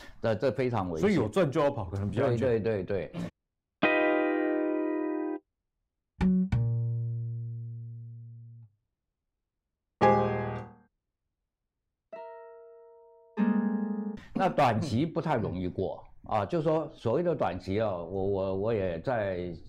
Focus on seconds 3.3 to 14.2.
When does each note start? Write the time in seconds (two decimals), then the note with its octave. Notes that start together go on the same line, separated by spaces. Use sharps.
3.83 D#4 F4 G4 B4 D#5
6.21 F#3
6.52 A#2
10.01 D#1 G#3 G4 C5 G#5
12.12 A#4 E5
13.37 G3 G#3 A#3 C4 G#4 A4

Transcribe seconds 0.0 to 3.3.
这这非常危险。所以有赚就要跑，可能比较对对对对。